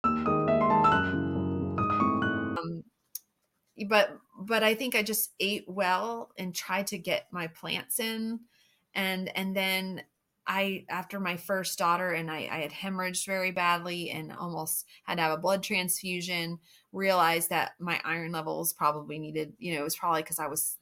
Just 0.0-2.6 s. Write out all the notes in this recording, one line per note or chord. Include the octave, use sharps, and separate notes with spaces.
D#2 E6
D#3 G#3 D#6
D#2 E5
C6
D#3 G#3 A5
E6
F#2 F#6
C#3 E3
F#2
C#3 E3
G#2 D#6
D#6
E3 A3 C4 C#6
G#2 F#6